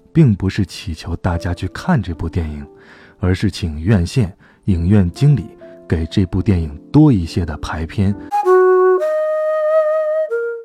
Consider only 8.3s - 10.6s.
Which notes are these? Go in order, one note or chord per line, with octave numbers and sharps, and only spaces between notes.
G#5
F#4
D#5
A#4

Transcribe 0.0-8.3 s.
并不是祈求大家去看这部电影，而是请院线影院经理给这部电影多一些的排片，